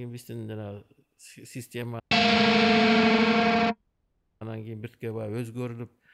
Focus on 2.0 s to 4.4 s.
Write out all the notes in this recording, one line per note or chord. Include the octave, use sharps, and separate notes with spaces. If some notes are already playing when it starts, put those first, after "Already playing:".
A3 A#3